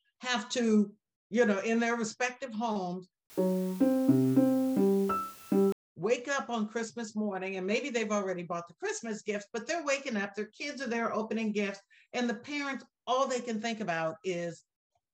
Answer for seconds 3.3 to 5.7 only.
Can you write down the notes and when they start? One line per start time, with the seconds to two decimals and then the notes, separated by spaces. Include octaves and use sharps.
3.37 F#3
3.80 C4
4.08 C3
4.36 C4
4.76 G3
5.09 E6
5.52 G3